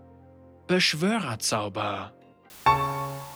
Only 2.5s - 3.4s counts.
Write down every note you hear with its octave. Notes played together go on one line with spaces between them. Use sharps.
C#3 A5 C#6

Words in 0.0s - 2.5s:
Beschwörerzauber